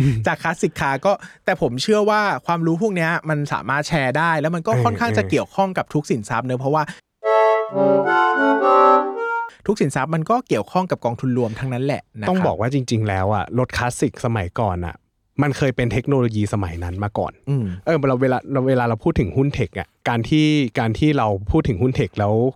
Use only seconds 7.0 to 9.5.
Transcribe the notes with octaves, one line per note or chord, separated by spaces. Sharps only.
A4 C#5 E5
C#3 G3
F4 A4 F#5
A3 C#4 F#5
C4 D4 G4 C#5
A#4